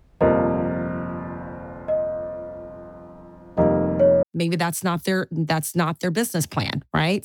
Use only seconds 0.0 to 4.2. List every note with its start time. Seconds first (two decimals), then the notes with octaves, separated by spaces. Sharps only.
0.21 G1 F2 C3 F3 A#3 D#5
1.88 D#5
3.57 F1 F2 D#3 G3 A#3 D#5
4.00 C#5